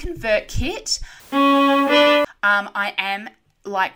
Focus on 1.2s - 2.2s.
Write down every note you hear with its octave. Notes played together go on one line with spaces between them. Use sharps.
C#4
D4 B4